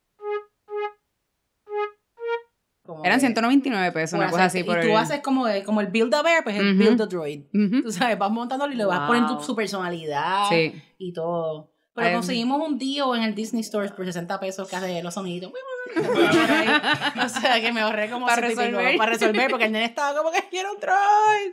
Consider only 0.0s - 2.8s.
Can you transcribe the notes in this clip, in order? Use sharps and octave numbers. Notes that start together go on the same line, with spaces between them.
G#4
G#4
G#4
A#4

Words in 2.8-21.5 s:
Como Eran que- 199 pesos, una cosa así por Y tú el- haces como, el- como el build a bear, pues el Ujú. build a droid. Ujú. Tú sabes, vas montándolo y le vas Wow. poniendo tu- su personalidad Sí. y todo. Pero Ay, conseguimos un deal en el Disney Store por 60 pesos que hace los soniditos. o sea, que me ahorré como Para pico resolver. para resolver, porque el nene estaba como que quiero un droid.